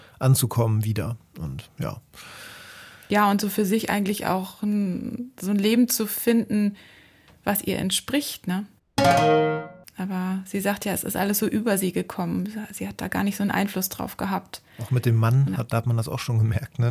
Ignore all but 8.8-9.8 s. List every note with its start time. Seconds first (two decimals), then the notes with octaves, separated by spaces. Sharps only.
8.98 C#4
9.04 F3
9.11 C#4
9.17 D#3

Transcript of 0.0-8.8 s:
anzukommen wieder. Und ja. Ja, und so für sich eigentlich auch ein, so ein Leben zu finden, was ihr entspricht, ne?